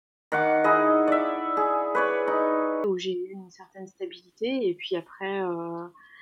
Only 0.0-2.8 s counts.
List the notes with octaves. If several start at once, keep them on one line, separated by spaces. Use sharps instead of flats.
D#3 F#5 D6
D#4 E4 G#4 D#5
D5 E5
G#4
B4 C#5 D5
D#4